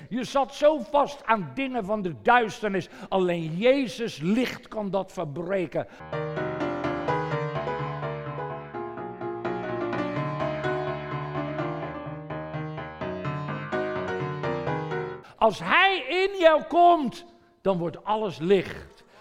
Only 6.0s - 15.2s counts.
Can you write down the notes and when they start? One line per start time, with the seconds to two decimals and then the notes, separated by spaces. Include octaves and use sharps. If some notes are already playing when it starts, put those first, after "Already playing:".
Already playing: D#2
6.13 D#3 A#4 D5
6.36 F1 D#4 F#4
6.60 F1 D4 F4
6.84 D#2 D4 F4
7.08 D#3 G#4 B4
7.31 D3 A#4 D5
7.55 D2
7.67 G#4 B4
7.79 D3
8.02 D2 A#4 D5
8.26 D3
8.38 G#4 B4
8.50 D2
8.73 A#2 F4 G#4
8.97 B1 F4 G#4
9.21 A#2 F4 G#4
9.45 B1 F4 G#4
9.63 D#4 F#4
9.69 A#2
9.81 D4 F4
9.93 B1
9.98 D4
10.16 D3 D#4
10.40 D2 D#4
10.63 D3 D#4 F#4
10.87 D2
11.11 D3
11.35 D2 D4
11.47 D#4
11.58 D#3 D4 F4
11.82 D#2
11.94 D4
12.06 D#3
12.30 D#2 D#4
12.54 D#3
12.77 D#2
13.01 F#2 D#4
13.25 D3
13.48 G#1
13.72 G#1 D#4 F#4
13.96 F#2
14.08 F#4 A#4
14.20 D3
14.43 F2 A#4 D5
14.67 D#3 G#4 B4
14.91 F1 F#4 A#4